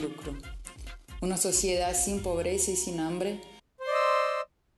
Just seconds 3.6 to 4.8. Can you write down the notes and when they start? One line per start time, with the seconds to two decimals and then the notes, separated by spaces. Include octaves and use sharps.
3.80 C5
3.84 C6
3.87 D5
3.91 D#5
3.95 E6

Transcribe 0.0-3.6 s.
lucro. Una sociedad sin pobreza y sin hambre